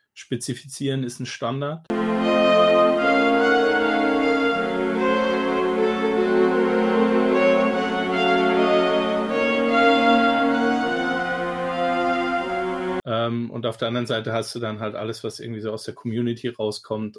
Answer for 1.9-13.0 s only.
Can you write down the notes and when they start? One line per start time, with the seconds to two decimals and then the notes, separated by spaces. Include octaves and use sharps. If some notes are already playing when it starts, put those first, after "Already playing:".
Already playing: F3 A3 C4
2.22 D#5
3.00 D#3 A3 C#4 F5
3.40 F#5
3.80 F5
4.19 F5
4.58 F#3 A3 C#4
4.98 C5
5.76 A4
6.16 F#3 A3 C4 F#4
6.56 A#4
7.33 C#5
7.73 F#3 A3 C#4 F#5
8.13 F5
8.53 D#5
9.30 D#3 A#3 C#4 C#5
9.70 F5
10.49 F#5
10.89 F3 C4
11.68 F5
12.46 F#3 C4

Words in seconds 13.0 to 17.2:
Ähm, und auf der anderen Seite hast du dann halt alles, was irgendwie so aus der Community rauskommt.